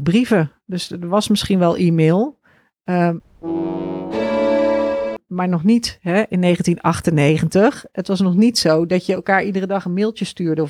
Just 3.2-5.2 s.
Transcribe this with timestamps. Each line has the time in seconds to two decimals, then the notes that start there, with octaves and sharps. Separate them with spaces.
3.43 F#2 E3
4.12 D2 A#3 D4 E4 A4 C#5 A#5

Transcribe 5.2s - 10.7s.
maar nog niet hè, in 1998. Het was nog niet zo dat je elkaar iedere dag een mailtje stuurde of